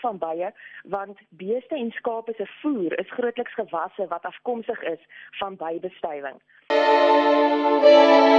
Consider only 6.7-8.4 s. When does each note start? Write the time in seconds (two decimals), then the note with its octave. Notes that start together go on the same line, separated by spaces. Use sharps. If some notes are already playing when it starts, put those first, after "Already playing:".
Already playing: D4 F4 A4 D#5
7.82 C#4 E4 A4 D5